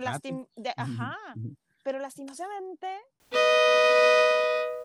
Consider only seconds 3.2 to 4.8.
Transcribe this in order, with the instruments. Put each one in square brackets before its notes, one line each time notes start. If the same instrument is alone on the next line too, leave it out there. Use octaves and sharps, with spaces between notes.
[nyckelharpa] B4 D#5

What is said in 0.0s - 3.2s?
lastim de, ajá, pero lastimosamente